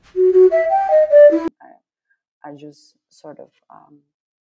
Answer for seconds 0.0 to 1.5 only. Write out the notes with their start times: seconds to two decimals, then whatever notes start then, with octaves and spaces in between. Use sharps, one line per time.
0.16 F#4
0.33 F#4
0.52 E5
0.70 G5
0.91 D#5
1.10 D5
1.31 E4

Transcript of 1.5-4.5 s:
I, I just sort of, um,